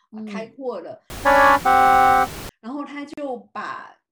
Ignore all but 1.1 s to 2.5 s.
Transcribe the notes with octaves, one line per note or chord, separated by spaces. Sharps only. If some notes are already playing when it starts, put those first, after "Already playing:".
C#4 D4 C#5 D5 G#5 B5
C4 G4 F#5